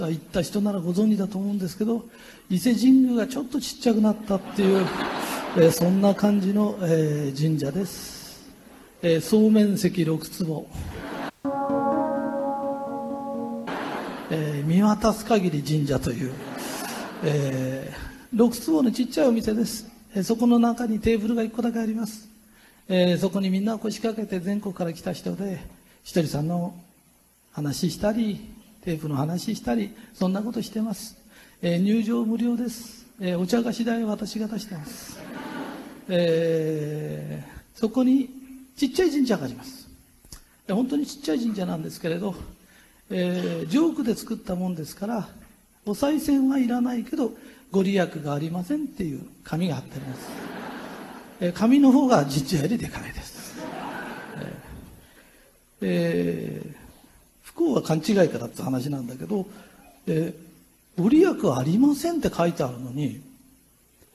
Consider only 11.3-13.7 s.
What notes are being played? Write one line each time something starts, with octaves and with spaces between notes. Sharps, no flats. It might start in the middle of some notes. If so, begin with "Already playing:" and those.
C#4
A#3 C#4
C#4 D#4
C#4
C#4
C#4
A#3
C#4
A#3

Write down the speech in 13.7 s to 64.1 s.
え見渡す限り神社という、え 6坪のちっちゃいお店です。えそこの中にテーブルが1個だけあります。えそこにみんな腰掛けて全国から来た人で、ひとりさんの話したり、テープの話したり、そんなことしてます。えー、入場無料です。えー、お茶菓子代は私が出してます。えー、そこにちっちゃい神社があります。本当にちっちゃい神社なんですけれど、えー、ジョークで作ったもんですから、お賽銭はいらないけど、ご利益がありませんっていう紙が貼ってあります。えー、紙の方が実社よりでかいです。えーえー幸は勘違いからって話なんだけど、えー、ご利益ありませんって書いてあるのに、